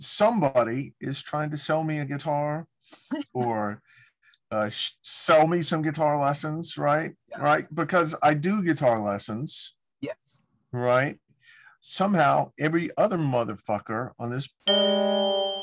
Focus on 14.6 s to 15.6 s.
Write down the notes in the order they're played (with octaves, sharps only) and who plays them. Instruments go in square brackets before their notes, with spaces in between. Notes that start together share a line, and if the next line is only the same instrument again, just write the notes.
[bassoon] G3 [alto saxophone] G#3 [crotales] G7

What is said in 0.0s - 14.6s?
somebody is trying to sell me a guitar, or uh, sell me some guitar lessons, right? Yeah. Right, because I do guitar lessons. Yes. Right. Somehow, every other motherfucker on this